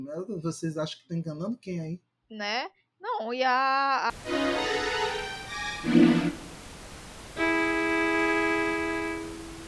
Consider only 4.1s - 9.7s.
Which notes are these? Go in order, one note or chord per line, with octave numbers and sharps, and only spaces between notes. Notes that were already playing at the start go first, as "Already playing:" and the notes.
C#4 D#4 F4 B4 D#5
G#4 A4 B4 F#5 A5 A#5
G5
G#5 D6 A#6
E3 F3 A#3 B3 D4 E4
E4 G#4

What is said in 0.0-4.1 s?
Vocês acham que tá enganando quem aí? né? Não, e a,